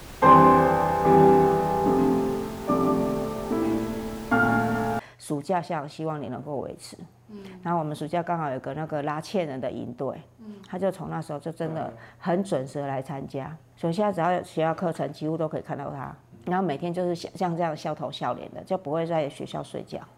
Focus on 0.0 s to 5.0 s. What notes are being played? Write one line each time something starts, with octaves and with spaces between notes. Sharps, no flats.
F2 E3 G3 D4 C5 C6
F2 E3 G3 D4
C3 F3 A3
C3 F3 A3 D5 D6
A#2 A3 E4
A#2 A3 F5 F6